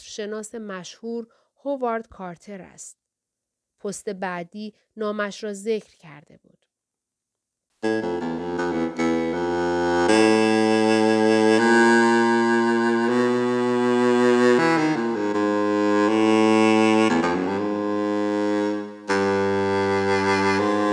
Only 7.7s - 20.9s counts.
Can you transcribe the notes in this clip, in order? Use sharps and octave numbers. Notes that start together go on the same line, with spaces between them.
A2
F2
E2
F2
F2
E2
E2
F2
A2
A#2
B2
E3
D#3
A#2
G#2
G#2
A2
E2
F2
F#2
G2
G#2
G2
G#2